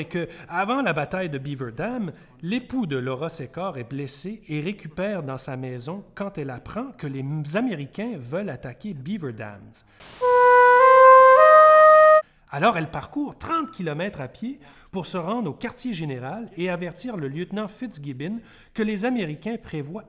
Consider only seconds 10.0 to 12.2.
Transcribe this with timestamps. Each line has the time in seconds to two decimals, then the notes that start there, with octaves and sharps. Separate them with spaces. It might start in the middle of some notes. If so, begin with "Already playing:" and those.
10.23 B4
10.80 C5
11.37 D#5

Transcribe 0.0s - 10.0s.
est que, avant la bataille de Beaver Dam, l'époux de Laura Secord est blessé et récupère dans sa maison quand elle apprend que les Américains veulent attaquer Beaver Dams.